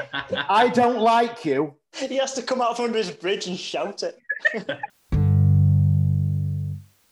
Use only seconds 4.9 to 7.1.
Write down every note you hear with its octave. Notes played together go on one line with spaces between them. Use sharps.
G2 D3